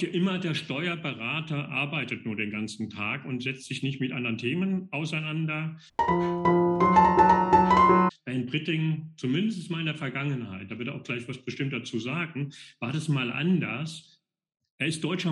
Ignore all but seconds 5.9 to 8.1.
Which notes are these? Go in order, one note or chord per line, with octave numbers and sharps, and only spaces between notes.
A#5
F3 B5
F3 B5
F#3 C6
A5
A#5
F#3 A5
A#5
F#3 A5
B5
C6
F#3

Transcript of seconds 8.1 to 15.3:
Bei Britting, zumindest mal in der Vergangenheit, da wird er auch gleich was bestimmt dazu sagen, war das mal anders. Er ist deutscher